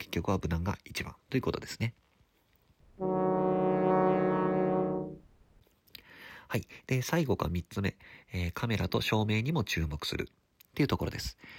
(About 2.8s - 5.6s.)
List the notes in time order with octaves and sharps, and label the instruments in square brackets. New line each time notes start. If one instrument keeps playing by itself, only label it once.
[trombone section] D2 D#3 F#3